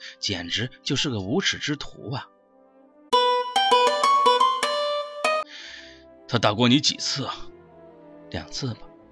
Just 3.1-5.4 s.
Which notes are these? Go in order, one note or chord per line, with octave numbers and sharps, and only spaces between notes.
B4
G5
B4
D5
C#6
B4
C6
D5
D#5